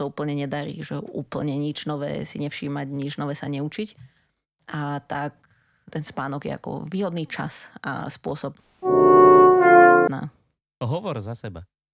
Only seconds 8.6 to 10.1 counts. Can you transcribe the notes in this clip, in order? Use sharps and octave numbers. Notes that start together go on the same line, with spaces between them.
D2 C3 D#3 F#3 F#4
F2 D3 F3 F4